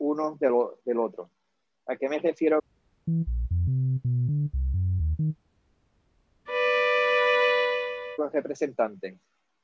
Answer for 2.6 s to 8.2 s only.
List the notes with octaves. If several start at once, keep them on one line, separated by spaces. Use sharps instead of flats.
E3
A#1
F2
C3
B2
D3
C2
F#2
D#2
D#3
B4 D5